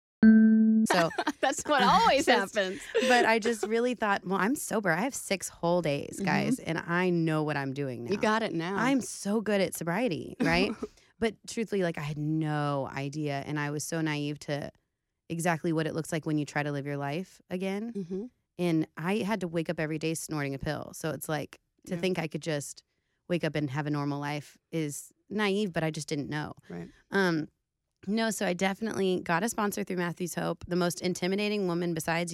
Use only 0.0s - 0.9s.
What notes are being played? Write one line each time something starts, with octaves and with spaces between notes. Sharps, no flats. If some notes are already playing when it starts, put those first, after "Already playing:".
A3